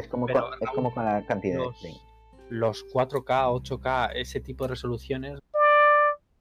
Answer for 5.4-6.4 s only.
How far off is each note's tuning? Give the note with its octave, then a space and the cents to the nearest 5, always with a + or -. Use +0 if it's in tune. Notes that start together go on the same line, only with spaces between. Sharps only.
D5 +10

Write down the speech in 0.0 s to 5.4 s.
es como pero, con, es Raúl, como con la cantidad los- de los 4K, 8K, ese tipo de resoluciones